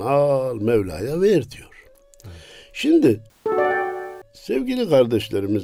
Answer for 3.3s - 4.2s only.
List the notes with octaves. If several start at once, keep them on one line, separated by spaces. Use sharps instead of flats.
A4
F#4
D5
F#5
G5